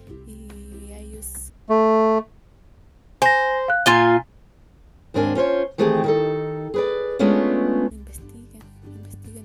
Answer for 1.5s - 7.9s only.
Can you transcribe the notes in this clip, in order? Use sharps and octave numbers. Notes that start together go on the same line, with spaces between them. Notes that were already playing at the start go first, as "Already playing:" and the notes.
A3
C5 G#5 A#6
F5 F#6
A#2 F4 G#5 C6 A6 G7
D#2 G#2 C4 D4 A#4 G#5
C#4 F4 C5 C#5
D#3 E3 A3 C4 G4 G#4
D#3 D#4 A4
G#4 B4 D5
G#3 A3 B3 C#4 D4 F4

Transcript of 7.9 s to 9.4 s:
investiguen, investiguen